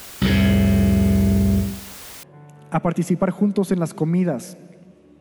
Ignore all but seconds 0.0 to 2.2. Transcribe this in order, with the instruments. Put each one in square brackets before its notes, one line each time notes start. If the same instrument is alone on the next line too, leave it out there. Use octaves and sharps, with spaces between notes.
[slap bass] C2 F2 A2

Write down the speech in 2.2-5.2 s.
a participar juntos en las comidas,